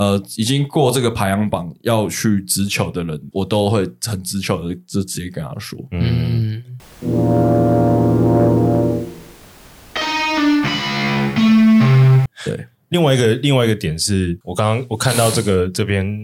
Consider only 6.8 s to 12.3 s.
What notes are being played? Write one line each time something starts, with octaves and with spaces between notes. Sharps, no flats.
A#1 E2 A#2
D#5 A#5
D4
C#2 B5
A3
C3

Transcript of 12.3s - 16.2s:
对。另外一个另外一个点是我刚刚我看到这个这篇